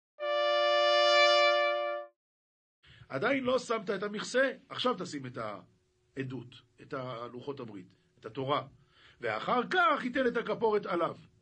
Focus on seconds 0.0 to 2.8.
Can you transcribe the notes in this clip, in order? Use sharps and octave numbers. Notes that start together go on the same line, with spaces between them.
F4 D5